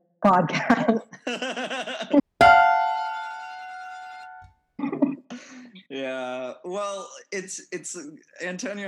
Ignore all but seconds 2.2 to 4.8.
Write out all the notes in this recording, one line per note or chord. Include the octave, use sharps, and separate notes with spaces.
F5 F#5 A5 F6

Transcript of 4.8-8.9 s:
Yeah. Well, it's it's Antonio